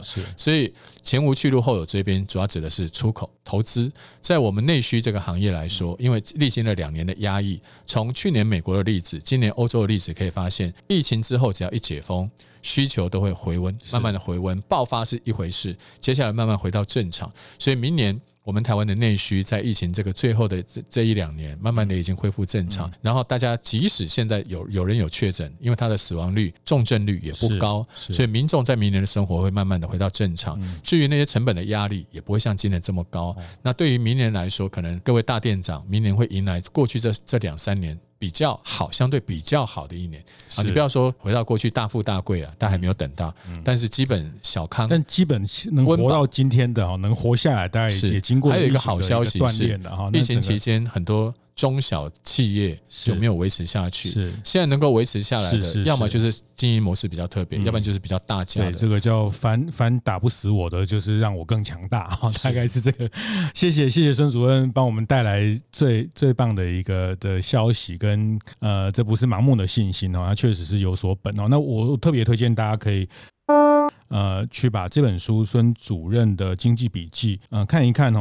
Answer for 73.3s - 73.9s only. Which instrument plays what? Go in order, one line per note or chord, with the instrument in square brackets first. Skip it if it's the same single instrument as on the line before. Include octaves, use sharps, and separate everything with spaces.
[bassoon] D4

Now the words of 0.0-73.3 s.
是，所以前无去路，后有追兵，主要指的是出口投资。在我们内需这个行业来说，因为历经了两年的压抑，从去年美国的例子，今年欧洲的例子可以发现，疫情之后只要一解封，需求都会回温，慢慢的回温，爆发是一回事，接下来慢慢回到正常。所以明年我们台湾的内需在疫情这个最后的这这一两年，慢慢的已经恢复正常。然后大家即使现在有有人有确诊，因为他的死亡率、重症率也不高，所以民众在明年的生活会慢慢的回到正常。至于那些成本的压力，也不会像今年这么高。那对于明年来说，可能各位大店长，明年会迎来过去这这两三年。比较好，相对比较好的一年啊！你不要说回到过去大富大贵啊，但还没有等到。但是基本小康，但基本能活到今天的哈，能活下来，大概也经过。还有一个好消息是，疫情期间很多。中小企业有没有维持下去，是现在能够维持下来的，要么就是经营模式比较特别，要不然就是比较大家的。这个叫反反打不死我的，就是让我更强大， 大概是这个。谢谢谢谢孙主任帮我们带来最最棒的一个的消息，跟呃，这不是盲目的信心哦，它确实是有所本哦。那我特别推荐大家可以。